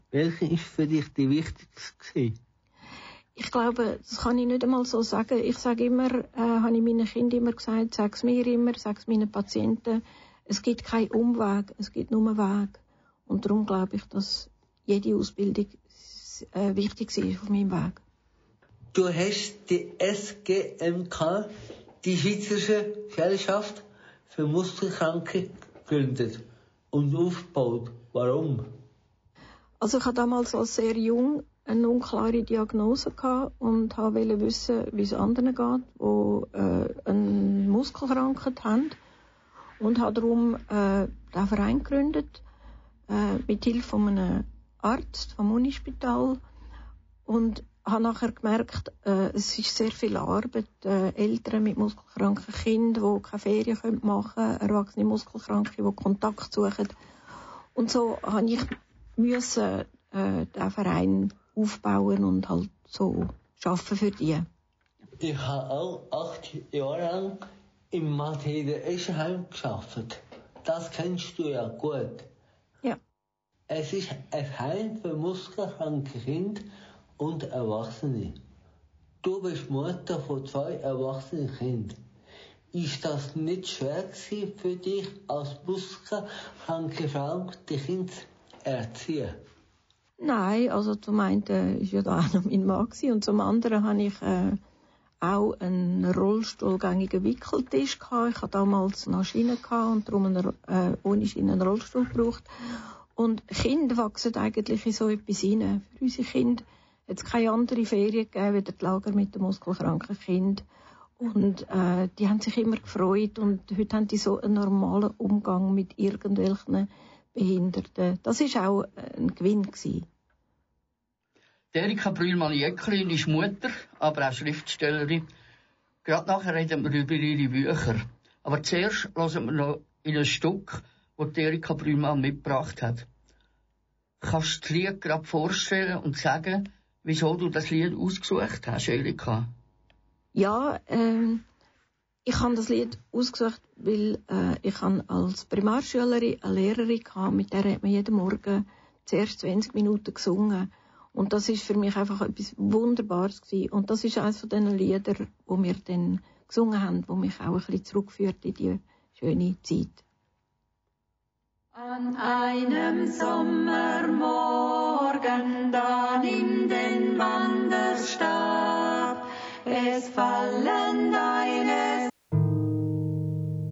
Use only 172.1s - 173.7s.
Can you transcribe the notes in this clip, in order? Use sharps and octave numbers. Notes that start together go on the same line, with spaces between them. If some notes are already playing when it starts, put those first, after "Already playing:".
A2 D#3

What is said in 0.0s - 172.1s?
Welche ist für dich die wichtigste? Ich glaube, das kann ich nicht einmal so sagen. Ich sage immer, äh, habe ich meinen Kindern immer gesagt, sage es mir immer, sage es meinen Patienten, es gibt keinen Umweg, es gibt nur einen Weg. Und darum glaube ich, dass jede Ausbildung äh, wichtig ist auf meinem Weg. Du hast die SGMK, die Schweizerische Gesellschaft für Muskelkranke, gegründet und aufgebaut. Warum? Also ich hatte damals als sehr jung eine unklare Diagnose gehabt und wollte wissen, wie es anderen geht, die äh, eine Muskelkrankheit haben und habe darum äh, den Verein gegründet äh, mit Hilfe von einem Arzt vom Unispital und habe nachher gemerkt, äh, es ist sehr viel Arbeit. Äh, Eltern mit muskelkranken Kindern, die keine Ferien machen können, erwachsene Muskelkranke, die Kontakt suchen. Und so habe ich müssen, äh, den Verein aufbauen und halt so schaffen für die. Ich habe auch acht Jahre lang im Mathilde Eschenheim geschafft. Das kennst du ja gut. Ja. Es ist ein Heim für muskelkranke Kinder und Erwachsene. Du bist Mutter von zwei erwachsenen Kindern. Ist das nicht schwer für dich als muskelkranke Frau, die Kinder zu erziehen? Nein, also zum einen ist ja da auch noch mein Mann gewesen, und zum anderen habe ich äh, auch einen rollstuhlgängigen Wickeltisch gehabt. Ich hatte damals eine Schiene und darum einen, äh, ohne Schiene einen Rollstuhl gebraucht. Und Kinder wachsen eigentlich in so etwas hinein. Für unsere Kinder hat es keine andere Ferien gegeben, wie das Lager mit den muskelkranken Kind. Und äh, die haben sich immer gefreut und heute haben die so einen normalen Umgang mit irgendwelchen Behinderten. Das ist auch ein Gewinn gewesen. Erika Brühlmann-Jäcklin ist Mutter, aber auch Schriftstellerin. Gerade nachher reden wir über ihre Bücher. Aber zuerst hören wir noch in ein Stück, das Erika Brühlmann mitgebracht hat. Kannst du das Lied gerade vorstellen und sagen, wieso du das Lied ausgesucht hast, Erika? Ja, ähm, ich habe das Lied ausgesucht, weil äh, ich als Primarschülerin eine Lehrerin hatte, mit der hat man jeden Morgen zuerst 20 Minuten gesungen. Und das ist für mich einfach etwas Wunderbares gewesen. Und das ist eines von den Liedern, wo wir dann gesungen haben, wo mich auch ein bisschen zurückführt in die schöne Zeit. An einem Sommermorgen, da nimm den Wanderstab, es fallen deine